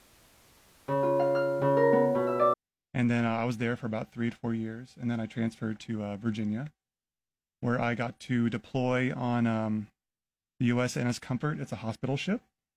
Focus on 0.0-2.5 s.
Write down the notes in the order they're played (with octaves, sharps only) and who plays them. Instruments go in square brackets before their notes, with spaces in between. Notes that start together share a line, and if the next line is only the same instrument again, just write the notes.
[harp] C#3
F4
F5
F6
C#3
A#4
B3
B2
E5
D5